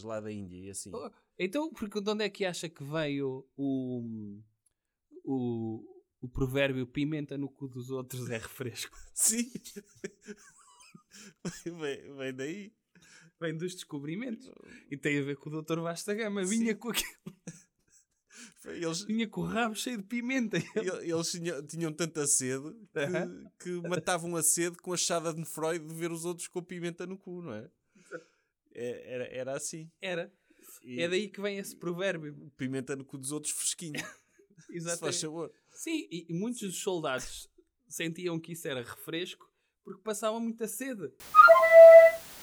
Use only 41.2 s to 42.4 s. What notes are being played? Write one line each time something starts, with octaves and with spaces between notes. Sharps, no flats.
D#6
F6
E5
C6
E5